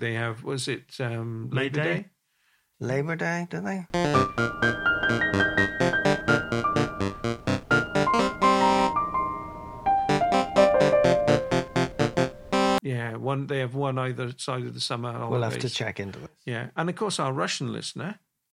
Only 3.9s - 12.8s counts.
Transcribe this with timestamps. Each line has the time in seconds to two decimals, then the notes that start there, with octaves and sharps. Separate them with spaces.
3.94 F3
4.04 D3
4.14 G2 C3 D6
4.38 A#2 F6
4.62 A#2 G6
4.86 F6
5.03 G6
5.09 A#2
5.21 A#6
5.33 G2
5.40 G6
5.57 G2 A#6
5.80 C3 F3
5.93 G6
6.05 D3 G3
6.28 A#2 D3 F6
6.52 A#2
6.64 D6
6.76 A#2 D3
7.01 G2
7.24 A#2
7.47 G2 C3
7.71 A#2 D3 F6
7.95 D3 G3
8.07 C6
8.13 A#3
8.19 G3 C4
8.42 G3 C4 C6
8.61 A#5
8.79 A#5
8.96 D6
9.14 C6
9.86 G5
10.09 D3 G3
10.21 F5
10.32 G3 C4
10.57 G3 C4 D5
10.74 C5
10.81 D3 G3
10.92 D5
11.04 C3 F3
11.11 D5
11.28 A#2 D3 C5
11.51 C3 F3
11.76 C3 F3
11.99 A#2 D3
12.17 C3 F3
12.53 G3 C4